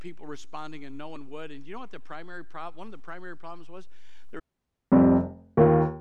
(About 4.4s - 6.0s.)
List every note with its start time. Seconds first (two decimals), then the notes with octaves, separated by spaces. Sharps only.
4.92 F1 F2 C3 G3 C4
5.57 D#2 D#3 A#3 F4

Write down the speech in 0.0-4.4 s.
people responding, and no one would. And you know what the primary problem? One of the primary problems was there